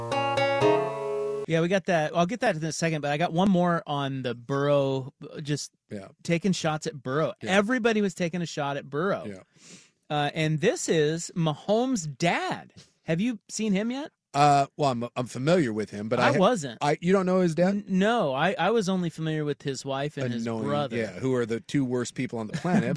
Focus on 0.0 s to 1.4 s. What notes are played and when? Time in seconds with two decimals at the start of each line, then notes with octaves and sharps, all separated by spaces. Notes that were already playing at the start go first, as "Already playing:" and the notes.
Already playing: A#2
0.12 C#4
0.37 C#4
0.61 C#3 F3 A3 D#4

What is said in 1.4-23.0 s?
Yeah, we got that. I'll get that in a second, but I got one more on the Burrow, just Yeah. taking shots at Burrow. Everybody was taking a shot at Burrow. Yeah. Uh, and this is Mahomes' dad. Have you seen him yet? Uh, well, I'm I'm familiar with him, but I, I wasn't. I you don't know his dad? N- No, I, I was only familiar with his wife and his brother. Yeah, who are the two worst people on the planet?